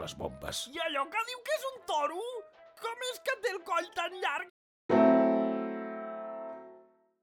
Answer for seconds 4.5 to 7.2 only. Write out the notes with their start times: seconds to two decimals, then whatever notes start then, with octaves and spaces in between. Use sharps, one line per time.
4.89 F#3 A3 C4 E4